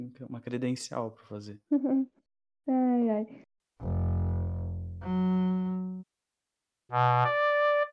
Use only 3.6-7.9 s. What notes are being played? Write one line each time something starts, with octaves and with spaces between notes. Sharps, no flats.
F1
F#3
B2
D5